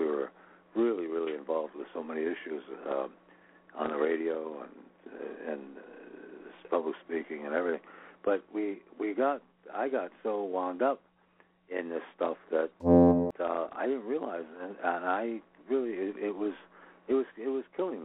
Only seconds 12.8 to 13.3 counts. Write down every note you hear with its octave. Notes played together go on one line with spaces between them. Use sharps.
F2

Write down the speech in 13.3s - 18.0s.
uh, I didn't realize and, and I really it, it was it was it was killing